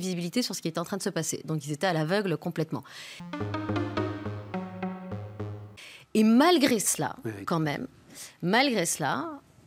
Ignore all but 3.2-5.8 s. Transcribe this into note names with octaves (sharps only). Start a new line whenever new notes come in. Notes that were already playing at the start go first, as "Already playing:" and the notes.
Already playing: F3
D4
G#2
D#4
G#2
D4 F4
G#2 D#4 F#4
G#2
F#3
F#3
G#2
G#2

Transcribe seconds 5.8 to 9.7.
Et malgré cela, quand même, malgré cela,